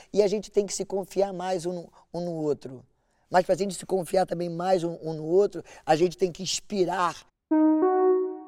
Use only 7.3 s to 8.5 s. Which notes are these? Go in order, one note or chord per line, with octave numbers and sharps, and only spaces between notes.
D#4
F#4